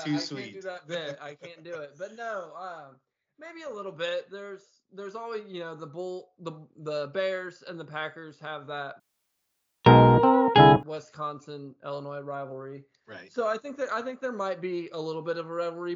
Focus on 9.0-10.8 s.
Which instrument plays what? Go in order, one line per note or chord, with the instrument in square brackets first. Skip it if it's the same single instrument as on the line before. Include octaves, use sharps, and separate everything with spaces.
[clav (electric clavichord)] B1 B2 G#3 [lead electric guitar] A#4
[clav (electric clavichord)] C4
[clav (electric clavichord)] C2 D3 E4 [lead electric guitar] G#4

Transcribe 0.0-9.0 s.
too I sweet. can't do that bit. I can't do it. But no, um, maybe a little bit. There's there's always you know the bull the the Bears and the Packers have that